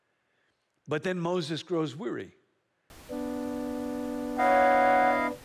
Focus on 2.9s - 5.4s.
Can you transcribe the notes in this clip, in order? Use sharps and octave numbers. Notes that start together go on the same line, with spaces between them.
B3 D4
E4 C#5 D#5 F5 F#5